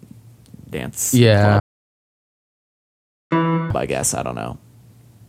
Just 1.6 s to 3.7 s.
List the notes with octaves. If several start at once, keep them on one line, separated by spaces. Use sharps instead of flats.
E3